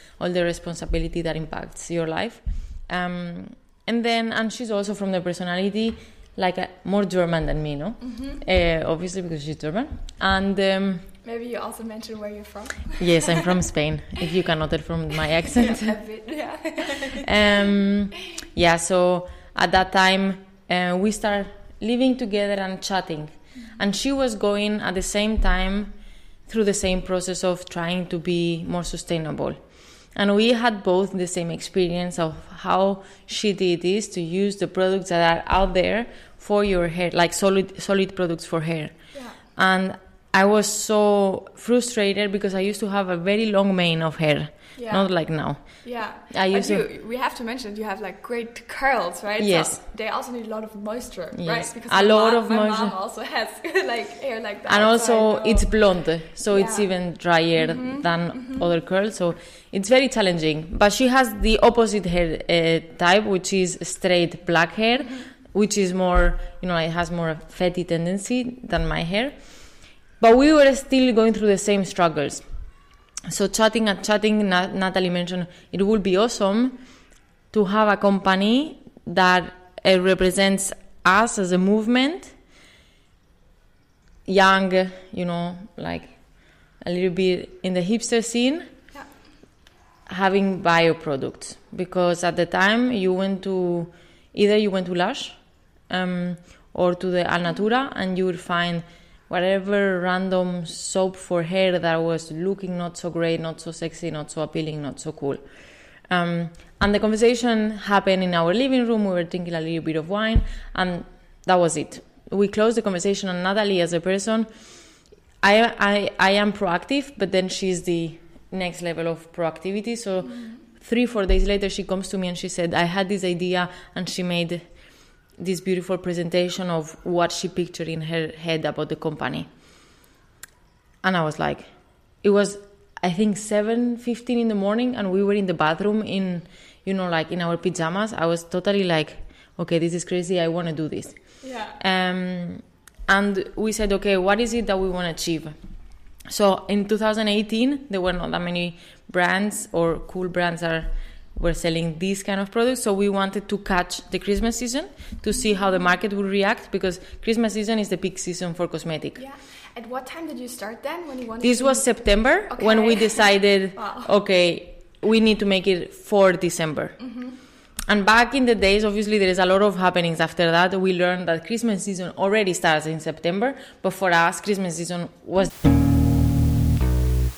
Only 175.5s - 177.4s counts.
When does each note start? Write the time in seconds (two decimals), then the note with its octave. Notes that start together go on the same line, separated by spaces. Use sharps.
175.64 D1 D#2 A#2 C#4
176.80 B1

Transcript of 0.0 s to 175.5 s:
all the responsibility that impacts your life. Um, and then, and she's also from the personality like a, more German than me, no? Mm-hmm. Uh, obviously because she's German, and. Um, Maybe you also mentioned where you're from. yes, I'm from Spain. If you can note it from my accent. yeah, a bit, yeah. um, yeah. So at that time, uh, we start living together and chatting. And she was going at the same time through the same process of trying to be more sustainable. And we had both the same experience of how shitty it is to use the products that are out there for your hair, like solid solid products for hair. Yeah. And I was so frustrated because I used to have a very long mane of hair, Yeah. not like now. Yeah, I used to- we have to mention that you have like great curls, right? Yes. So they also need a lot of moisture, Yes. right? Because A lot mom, of my moisture. mom also has like hair like that. and also it's blonde so it's even drier mm-hmm. than mm-hmm. other curls so it's very challenging but she has the opposite hair uh, type which is straight black hair mm-hmm. which is more you know it has more fatty tendency than my hair but we were still going through the same struggles so chatting and chatting Na- natalie mentioned it would be awesome to have a company that uh, represents us as a movement young, you know, like a little bit in the hipster scene, Yeah. having bio products. Because at the time you went to either you went to Lush um, or to the Alnatura and you would find whatever random soap for hair that was looking not so great, not so sexy, not so appealing, not so cool. Um, and the conversation happened in our living room. We were drinking a little bit of wine, and that was it. We closed the conversation. And Natalie, as a person, I, I, I am proactive, but then she's the next level of proactivity. So, three, four days later, she comes to me and she said, I had this idea, and she made this beautiful presentation of what she pictured in her head about the company. And I was like, it was, I think, 7.15 in the morning, and we were in the bathroom in, you know, like in our pajamas. I was totally like, okay, this is crazy. I want to do this. Yeah. Um, and we said, okay, what is it that we want to achieve? So in 2018, there were not that many brands or cool brands are, were selling these kind of products. So we wanted to catch the Christmas season to see how the market would react because Christmas season is the peak season for cosmetic. Yeah. At what time did you start then? When you wanted This to was September when we decided, Wow. okay, we need to make it for December. Mm-hmm. And back in the days, obviously, there is a lot of happenings after that. We learned that Christmas season already starts in September, but for us, Christmas season was